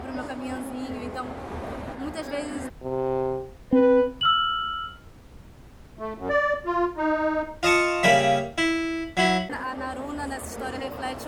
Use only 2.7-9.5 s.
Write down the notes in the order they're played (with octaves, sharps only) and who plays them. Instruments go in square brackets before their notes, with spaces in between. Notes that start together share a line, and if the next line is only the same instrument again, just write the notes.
[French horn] C3
[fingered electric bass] C4 [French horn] B4
[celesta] E6 F6 F#7
[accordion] A3
F#2
D5
F4
D#4
[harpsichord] F4 D#5 A5 C#6
C#3 G3 A#3 E5
E4
F#3 E4